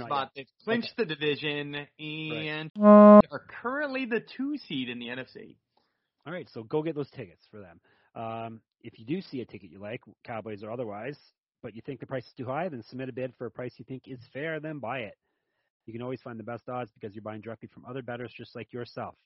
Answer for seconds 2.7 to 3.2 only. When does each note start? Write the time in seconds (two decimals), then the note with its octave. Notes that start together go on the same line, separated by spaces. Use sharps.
2.78 G#3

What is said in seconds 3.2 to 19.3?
right. are currently the two seed in the NFC. All right, so go get those tickets for them. Um, if you do see a ticket you like, Cowboys or otherwise, but you think the price is too high, then submit a bid for a price you think is fair, then buy it. You can always find the best odds because you're buying directly from other bettors just like yourself.